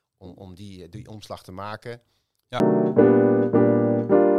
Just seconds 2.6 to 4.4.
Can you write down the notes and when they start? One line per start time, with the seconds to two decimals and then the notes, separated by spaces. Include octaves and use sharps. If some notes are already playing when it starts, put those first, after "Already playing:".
Already playing: C3 D#3 F#3 A3 D4
2.96 A#2 G3 B3 D4 G4
3.53 A#2 G3 B3 D4 G4
4.09 G3 A#3 D4 F4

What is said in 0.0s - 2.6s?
om, om die, die omslag te maken, Ja.